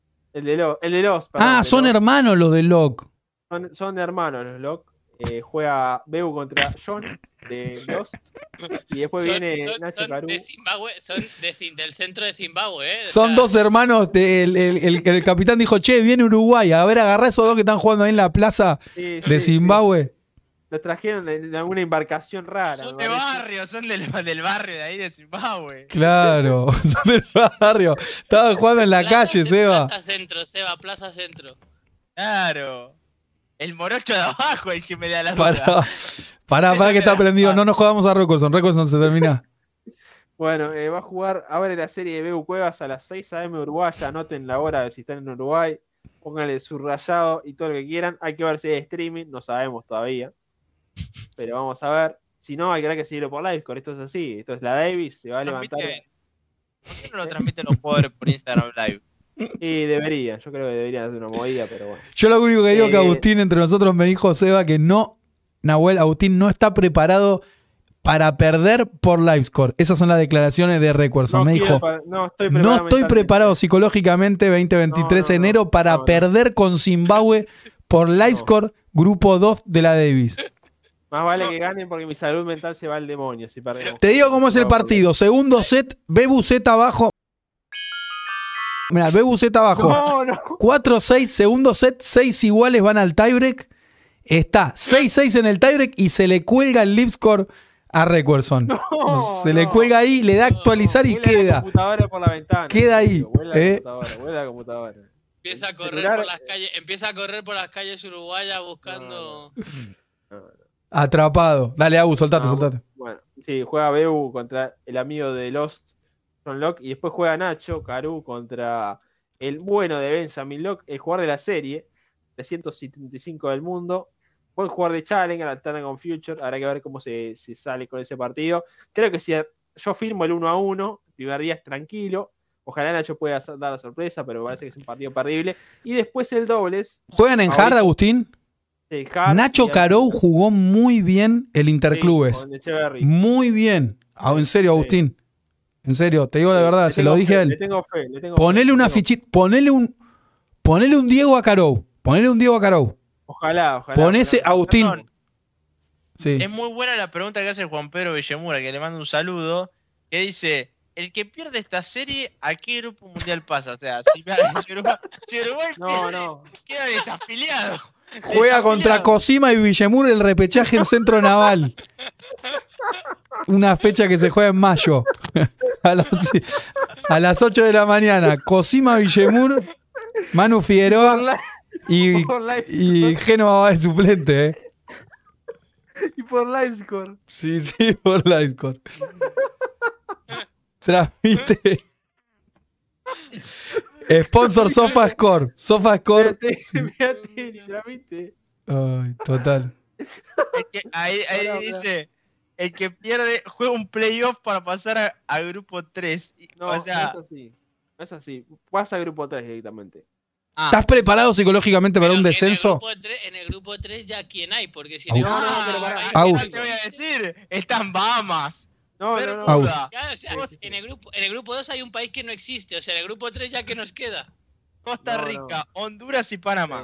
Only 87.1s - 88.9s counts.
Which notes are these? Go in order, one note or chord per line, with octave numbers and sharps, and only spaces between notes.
G#6 C#7 D#7 F#7 G7
F6 G7
D#6 D#7
D6 G6 A6 D#7
C#6 E6 A6 B6 D#7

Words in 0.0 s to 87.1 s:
el de, Lo- el de los. perdón, Ah, de son hermanos los de Locke. son, son hermanos los Locke. Eh, juega Bebu contra John de Lost. Y después Son, viene son- Nacho son Caru. de Zimbabue, son de del centro de Zimbabue, ¿eh? Son sea, dos hermanos. de- el, el- el- el capitán dijo, che, viene Uruguay. A ver, agarrá esos dos que están jugando ahí en la plaza Sí, de sí, sí. Zimbabue. Los trajeron de, de alguna embarcación rara. Son de barrio, son del, del barrio de ahí de Zimbabue. Claro, son del barrio. Estaban jugando en la Plaza calle, Seba. Plaza Centro, Seba, Plaza Centro. Claro. El morocho de abajo el que me da la Pará, duda. pará, pará que está prendido. No nos jodamos a Rockerson. Rockerson se termina. Bueno, eh, va a jugar, abre la serie de Bebu Cuevas a las 6 a.m. Uruguaya, anoten la hora de si están en Uruguay, pónganle subrayado y todo lo que quieran. Hay que ver si hay streaming, no sabemos todavía, pero vamos a ver. Si no, hay que que seguirlo por Livescore, esto es así, esto es la Davis, se va a levantar ¿Por qué no lo transmiten los jugadores por Instagram Live? Y deberían, yo creo que deberían hacer una movida, pero bueno. Yo lo único que digo es que Eh. Agustín entre nosotros me dijo, Seba, que no, Nahuel, Agustín no está preparado para perder por Livescore. Esas son las declaraciones de Recordson. Me dijo, no estoy no preparado. estoy mentalmente". preparado psicológicamente 2023 No, no, enero no, para no, no. perder con Zimbabue por Livescore, grupo 2 de la Davis. Más vale que ganen porque mi salud mental se va al demonio si perdemos. Te digo cómo es el partido. Segundo set, Bebu Z abajo.